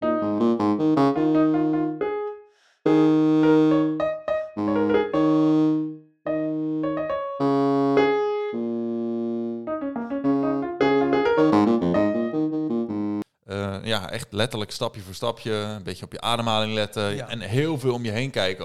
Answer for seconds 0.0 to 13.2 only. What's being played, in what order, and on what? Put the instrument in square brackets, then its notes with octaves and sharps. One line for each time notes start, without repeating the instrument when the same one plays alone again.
[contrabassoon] A#2 [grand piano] D#4
[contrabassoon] G#2
A#2
G#2
D#3
C#3
[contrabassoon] D#3 [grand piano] F4
[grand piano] D#4
F4
F4
G#4
[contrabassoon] D#3 [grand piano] G#4
[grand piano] A#4
C#5
D#5
D#5
[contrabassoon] G#2
[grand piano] C#5
A#4
A#4
G#4
[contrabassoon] D#3 [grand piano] C#5
[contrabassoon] D#3 [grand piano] D#5
[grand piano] C#5
D#5
C#5
[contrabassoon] C#3
[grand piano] G#4
[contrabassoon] A#2
[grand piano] D#4
C#4
A#3
C#4
[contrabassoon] C#3 [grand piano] C#4
[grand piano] D#4
F4
[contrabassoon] C#3 [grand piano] G#4
[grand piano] F4
G#4
A#4
[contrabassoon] D#3 [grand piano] C#5
[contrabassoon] G#2
A#2
F2
[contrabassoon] G#2 [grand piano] D#5
[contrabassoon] A#2
D#3
D#3
A#2
G#2